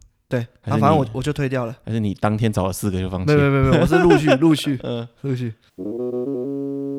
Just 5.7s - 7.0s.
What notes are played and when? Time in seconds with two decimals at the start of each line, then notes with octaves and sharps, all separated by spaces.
5.78 F#2
5.84 G#2
5.92 A#2
5.98 B2
6.12 B2
6.26 C#3
6.35 B2
6.45 C#3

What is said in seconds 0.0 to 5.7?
对，然后反正我我就退掉了。还是你当天找了四个就放弃？没有没有没有，我是陆 续陆续， 嗯，陆续。